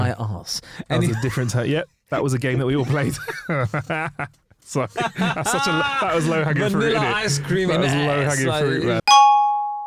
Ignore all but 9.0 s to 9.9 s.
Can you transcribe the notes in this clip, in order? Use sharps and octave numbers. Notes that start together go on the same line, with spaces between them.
G#5 C#6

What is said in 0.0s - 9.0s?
Vanilla time. my ass. That was a different time. Yep, that was a game that we all played. so that's such a that was low hanging fruit. Vanilla ice cream That in was low hanging Like, fruit, man.